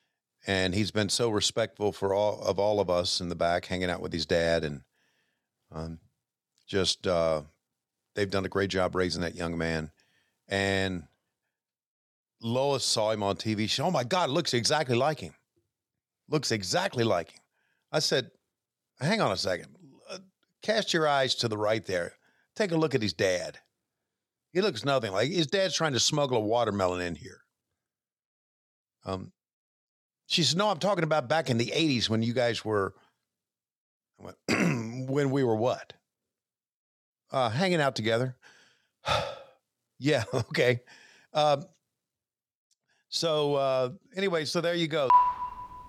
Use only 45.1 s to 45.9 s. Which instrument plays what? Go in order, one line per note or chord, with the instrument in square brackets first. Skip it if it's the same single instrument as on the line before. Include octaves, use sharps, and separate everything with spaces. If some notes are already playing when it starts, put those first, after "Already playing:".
Already playing: [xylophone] B5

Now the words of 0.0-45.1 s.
And he's been so respectful for all of all of us in the back, hanging out with his dad, and um, just uh, they've done a great job raising that young man. And Lois saw him on TV. She "Oh my God, looks exactly like him. Looks exactly like him." I said, "Hang on a second. Uh, cast your eyes to the right there. Take a look at his dad. He looks nothing like his dad's trying to smuggle a watermelon in here." Um, she said, "No, I'm talking about back in the '80s when you guys were." Went, when we were what? Uh, hanging out together. yeah, okay. Um, so uh, anyway, so there you go.